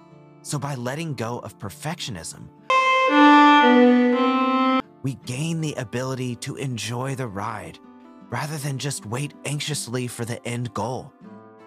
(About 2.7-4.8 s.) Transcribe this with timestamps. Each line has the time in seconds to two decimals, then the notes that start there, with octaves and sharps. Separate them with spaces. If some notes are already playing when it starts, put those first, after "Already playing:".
Already playing: C5
3.09 D4
3.62 B3
4.16 C4